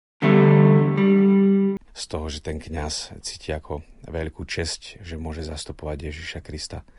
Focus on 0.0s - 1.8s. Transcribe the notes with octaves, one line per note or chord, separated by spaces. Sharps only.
E2 D3 G3 A3
G3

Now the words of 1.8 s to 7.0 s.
z toho, že ten kňaz cíti ako veľkú česť, že môže zastupovať Ježiša Krista